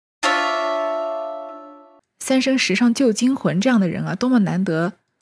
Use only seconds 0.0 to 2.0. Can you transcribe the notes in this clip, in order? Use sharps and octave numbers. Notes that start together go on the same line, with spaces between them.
D4 F4 C#5 E5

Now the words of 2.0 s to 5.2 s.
三生石上救精魂这样的人啊，多么难得，